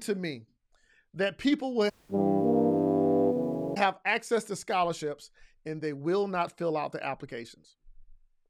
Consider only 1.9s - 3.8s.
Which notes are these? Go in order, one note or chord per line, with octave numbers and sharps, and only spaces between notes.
G2 E3 G3
A#3
B3
F#2 C#3 E3